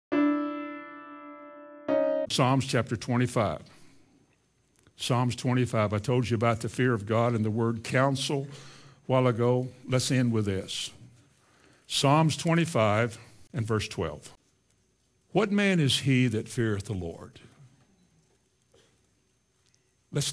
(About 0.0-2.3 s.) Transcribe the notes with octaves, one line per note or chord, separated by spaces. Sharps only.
D4 E4
C#4 D#4